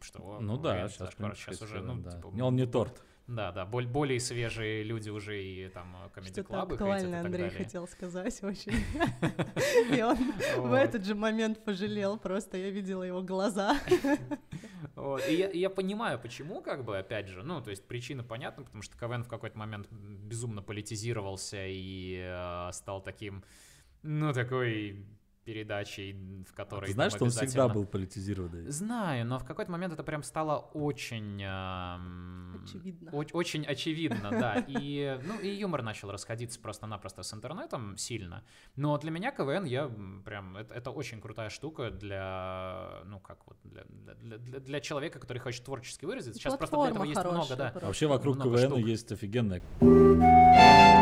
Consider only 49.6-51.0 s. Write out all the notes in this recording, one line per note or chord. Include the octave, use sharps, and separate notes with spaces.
E2 G4
F#5
C#3 G3 B3 F5 A5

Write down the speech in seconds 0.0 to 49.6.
что... о, Ну да, КВН, сейчас, зашквар, сейчас уже, ну, да. типа, Он не торт. Да, да, боль- более свежие люди уже и там комедий-клабы актуально Андрей далее. хотел сказать очень. И он в этот же момент пожалел, просто я видела его глаза. Вот, И я, и я понимаю, почему, как бы, опять же, ну, то есть причина понятна, потому что КВН в какой-то момент безумно политизировался и э, стал таким, ну, такой передачей, в которой... А ты знаешь, что он всегда обязательно- был политизированный? Знаю, но в какой-то момент это прям стало очень... эм, Очевидно. оч- очень очевидно, да. И, ну, и юмор начал расходиться просто-напросто с интернетом сильно. Но для меня КВН, я прям... Это, это очень крутая штука для... Ну, как вот... Для, для, для- для человека, который хочет творчески выразиться. Сейчас просто для этого Платформа есть много, да. просто. Вообще вокруг много КВН штук. есть офигенная